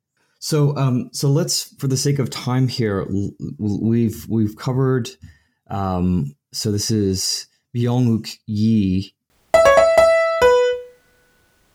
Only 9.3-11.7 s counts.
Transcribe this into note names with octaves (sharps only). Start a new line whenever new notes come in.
E5
C#5
E5
E5
B4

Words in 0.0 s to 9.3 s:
So, um, so let's, for the sake of time here, we've we've covered. Um, so this is Byung Yi.